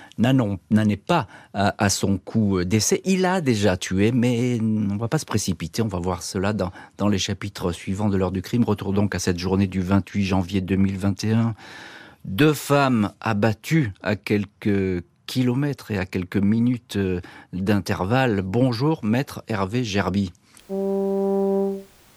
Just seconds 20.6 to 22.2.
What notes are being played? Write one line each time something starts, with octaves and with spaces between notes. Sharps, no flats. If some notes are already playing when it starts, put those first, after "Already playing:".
G3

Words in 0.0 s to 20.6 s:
n'en est pas à, son coup d'essai. Il a déjà tué, mais on ne va pas se précipiter. On va voir cela dans, dans les chapitres suivants de l'heure du crime. Retour donc à cette journée du 28 janvier 2021. Deux femmes abattues à quelques kilomètres et à quelques minutes d'intervalle. Bonjour, maître Hervé Gerby.